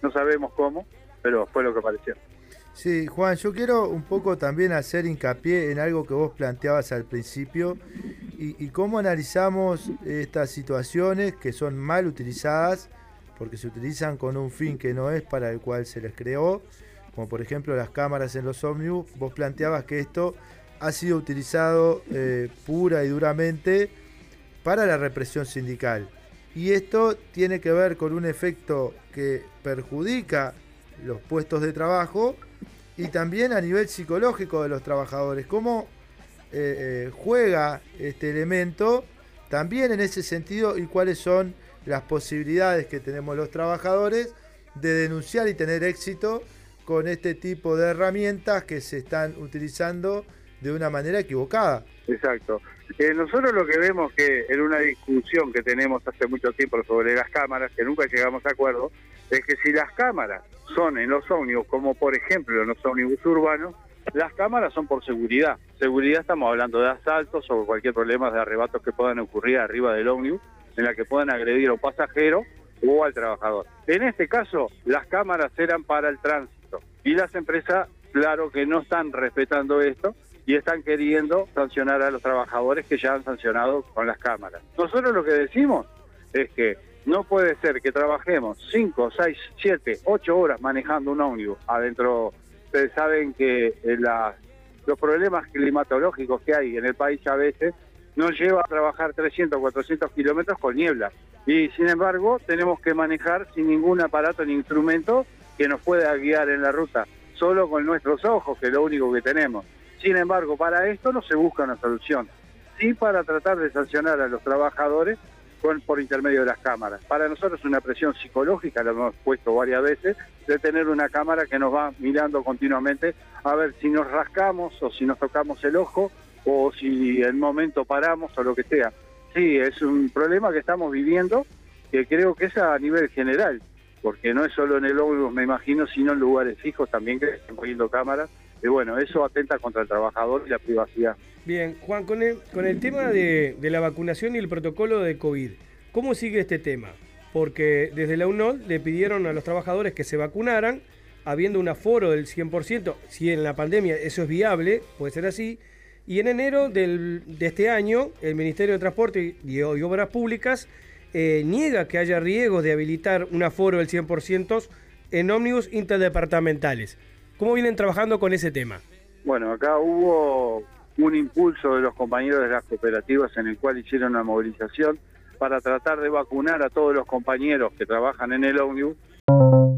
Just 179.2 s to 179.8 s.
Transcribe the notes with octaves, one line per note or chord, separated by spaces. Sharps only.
C#3
C3
C3